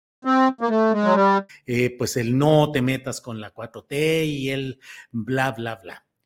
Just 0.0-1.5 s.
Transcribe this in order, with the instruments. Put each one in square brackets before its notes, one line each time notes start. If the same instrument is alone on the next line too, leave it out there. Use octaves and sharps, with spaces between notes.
[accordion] C4
A#3
A3
G#3
F#3
G3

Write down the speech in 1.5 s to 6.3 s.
eh, pues el no te metas con la 4T y el bla, bla, bla.